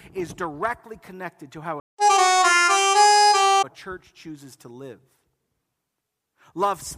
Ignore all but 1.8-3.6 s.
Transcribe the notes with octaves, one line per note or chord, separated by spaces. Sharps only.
G#4
G4
F#4
F4
G4
G#4
G4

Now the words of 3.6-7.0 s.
a church chooses to live. Love,